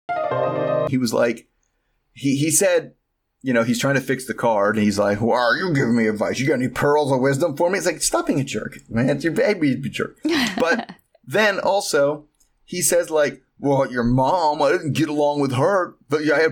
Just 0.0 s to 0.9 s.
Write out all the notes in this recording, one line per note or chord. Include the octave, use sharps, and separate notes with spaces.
F5
D#5
D5
C3 C5
D#3 D#5
D5
D#3 D#5